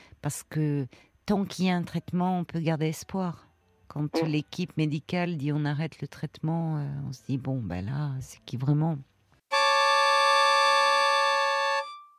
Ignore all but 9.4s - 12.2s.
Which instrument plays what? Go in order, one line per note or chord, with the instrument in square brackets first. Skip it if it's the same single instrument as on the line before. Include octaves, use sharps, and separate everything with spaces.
[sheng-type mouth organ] C#5 A5 [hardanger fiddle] D6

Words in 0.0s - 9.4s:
parce que tant qu'il y a un traitement, on peut garder espoir. Quand Mm. l'équipe médicale dit on arrête le traitement, euh, on se dit bon ben là c'est qui vraiment?